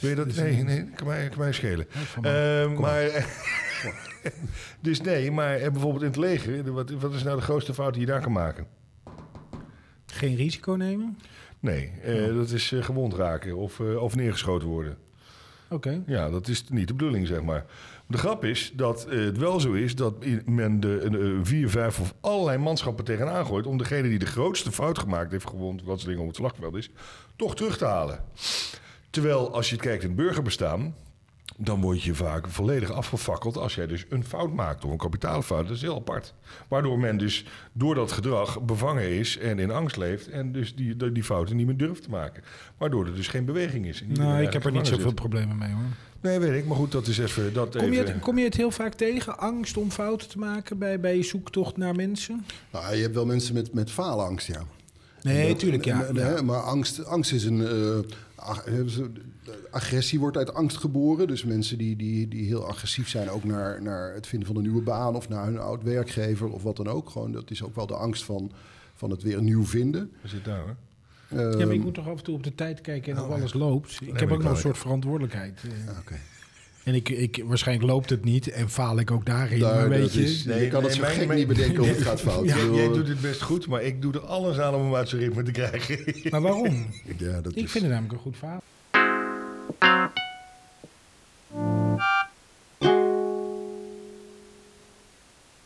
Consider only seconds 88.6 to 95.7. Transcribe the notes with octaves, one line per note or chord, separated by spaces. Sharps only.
G#3 C4 E4 F#4
F#3 C4 F5
F#5
A2 F3 D4
G5 D6 F6
G#3 F#4 C6 D6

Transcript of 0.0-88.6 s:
Wil je dat? Dus, nee, nee, kan mij, kan mij schelen. Eh, Kom maar dus nee, maar bijvoorbeeld in het leger, wat, wat is nou de grootste fout die je daar kan maken? Geen risico nemen? Nee, dat is gewond raken of, of neergeschoten worden. Ja, dat is niet de bedoeling, zeg maar. De grap is dat eh, het wel zo is dat men de, de vier, vijf of allerlei manschappen tegenaan gooit... om degene die de grootste fout gemaakt heeft, gewond, wat soort dingen op het slagveld is, toch terug te halen. Terwijl als je kijkt in het burgerbestaan, dan word je vaak volledig afgefakkeld als jij dus een fout maakt of een kapitaalfout. Dat is heel apart. Waardoor men dus door dat gedrag bevangen is en in angst leeft en dus die, die fouten niet meer durft te maken. Waardoor er dus geen beweging is. Nou, ik heb er niet zoveel problemen mee hoor. Nee, weet ik. Maar goed, dat is even... Dat Kom je, even... het, kom je het heel vaak tegen? Angst om fouten te maken bij, bij je zoektocht naar mensen? Nou, je hebt wel mensen met, met faalangst, ja. Nee, Dat- tuurlijk ja. Maar angst, angst is een. eh, ze- agressie wordt uit angst geboren. Dus mensen die, die, die heel agressief zijn, ook naar, naar het vinden van een nieuwe baan of naar hun oud werkgever of wat dan ook. Gewoon, dat is ook wel de angst van, van het weer nieuw vinden. We zitten daar, hoor. Eh, Ja, maar ik moet toch af en toe op de tijd kijken en of alles loopt. Ik heb ook nog een soort verantwoordelijkheid. eh. Oké. En ik, ik, waarschijnlijk loopt het niet en faal ik ook daarin. Daar, maar weet dat je, is- Nee, je kan het nee, zo mijn- gek mijn- niet bedenken of het gaat fout. Ja, Jij doet het best goed, maar ik doe er alles aan om hem uit zijn ritme te krijgen. maar waarom? ja, dat Ik is- vind het namelijk een goed verhaal.